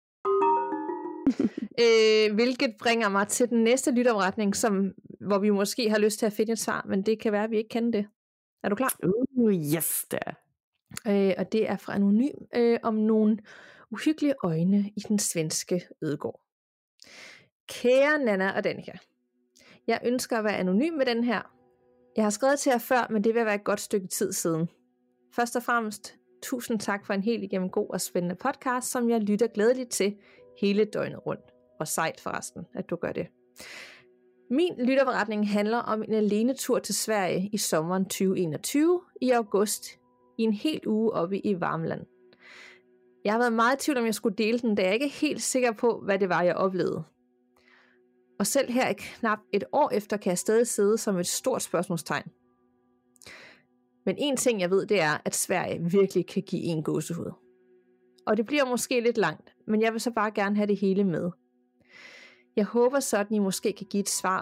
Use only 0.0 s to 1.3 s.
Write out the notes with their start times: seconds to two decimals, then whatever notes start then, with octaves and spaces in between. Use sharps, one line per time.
0.25 G4 C6 D#6
0.41 D#4 A#5 D6
0.57 C5
0.72 D#4
0.89 F4
1.05 F4